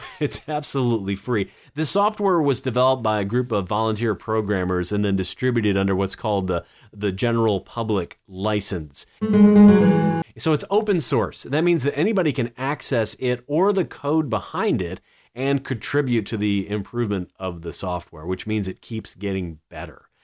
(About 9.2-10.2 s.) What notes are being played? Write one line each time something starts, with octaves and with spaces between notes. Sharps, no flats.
A3
G#3
G#3
F#3
E3